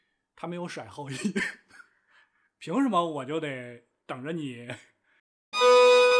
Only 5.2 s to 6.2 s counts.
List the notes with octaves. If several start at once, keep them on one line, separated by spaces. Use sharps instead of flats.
B4 D#6